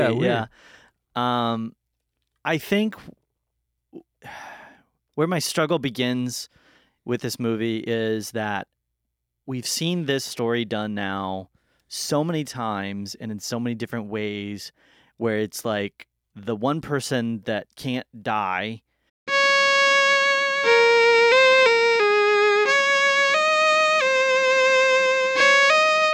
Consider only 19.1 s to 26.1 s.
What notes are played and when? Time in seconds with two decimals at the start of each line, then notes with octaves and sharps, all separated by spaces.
19.30 C#5
20.65 A#4
21.32 C5
21.66 A#4
22.00 G#4
22.67 C#5
23.34 D#5
24.02 C5
25.36 C#5
25.70 D#5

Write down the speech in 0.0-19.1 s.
Yeah, Yeah. Um, I think where my struggle begins with this movie is that we've seen this story done now so many times and in so many different ways where it's like the one person that can't die